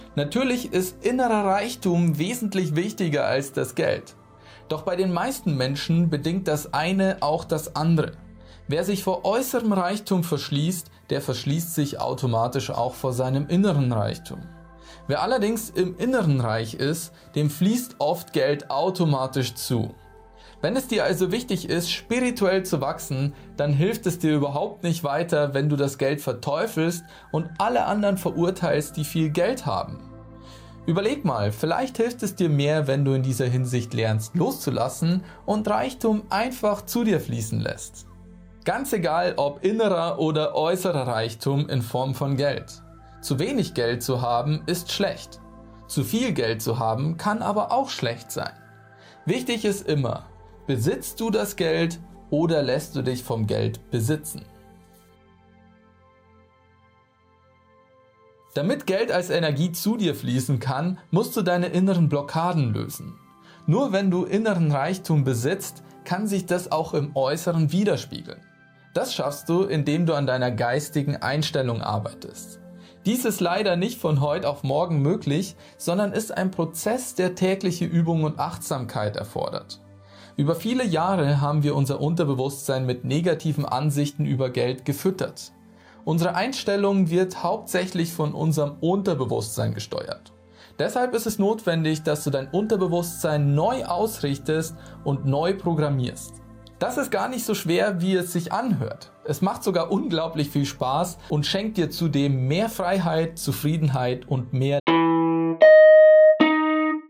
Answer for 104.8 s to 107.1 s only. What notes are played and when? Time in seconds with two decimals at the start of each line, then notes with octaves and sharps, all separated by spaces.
104.88 E3
105.62 D#5
106.41 D#4